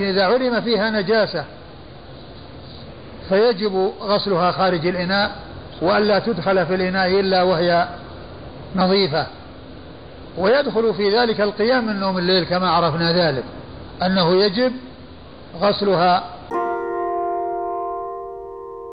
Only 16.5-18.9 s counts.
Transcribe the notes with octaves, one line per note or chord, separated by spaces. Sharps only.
F4 G4 A#4